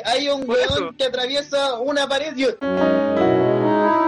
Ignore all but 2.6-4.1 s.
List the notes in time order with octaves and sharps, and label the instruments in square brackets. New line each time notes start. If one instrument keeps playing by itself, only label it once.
[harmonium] F#2 [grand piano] C#4
[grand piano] C#4
[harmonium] G#3 [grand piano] D#4
[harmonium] F#2
[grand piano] E4
[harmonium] B2 [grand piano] F#4
[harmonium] G#3
D#4
E4